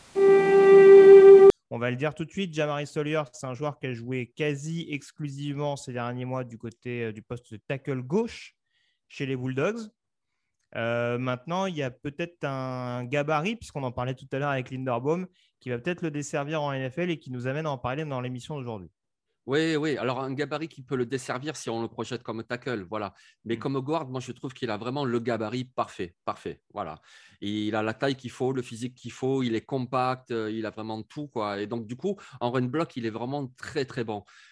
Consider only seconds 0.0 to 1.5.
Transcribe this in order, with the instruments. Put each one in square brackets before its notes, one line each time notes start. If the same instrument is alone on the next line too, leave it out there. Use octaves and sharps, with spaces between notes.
[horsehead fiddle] G4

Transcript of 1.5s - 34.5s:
On va le dire tout de suite, Jamari Sawyer, c'est un joueur qui a joué quasi exclusivement ces derniers mois du côté euh, du poste de tackle gauche chez les Bulldogs. Euh, maintenant, il y a peut-être un gabarit, puisqu'on en parlait tout à l'heure avec Linderbaum, qui va peut-être le desservir en NFL et qui nous amène à en parler dans l'émission d'aujourd'hui. Oui, oui. Alors, un gabarit qui peut le desservir si on le projette comme tackle, voilà. Mais mm. comme guard, moi, je trouve qu'il a vraiment le gabarit parfait, parfait, voilà. il a la taille qu'il faut, le physique qu'il faut, il est compact, euh, il a vraiment tout, quoi. Et donc, du coup, en run block, il est vraiment très, très bon.